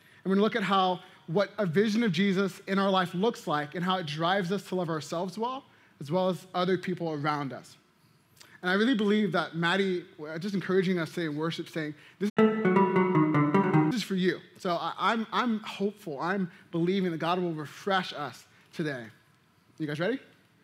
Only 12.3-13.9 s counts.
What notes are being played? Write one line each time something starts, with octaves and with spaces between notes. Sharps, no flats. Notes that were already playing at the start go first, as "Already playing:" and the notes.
A3
F#3
G3
F#3
D#3
D3
G3
F#3
D#3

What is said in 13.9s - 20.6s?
is for you. So I, am I'm, I'm hopeful. I'm believing that God will refresh us today. You guys ready?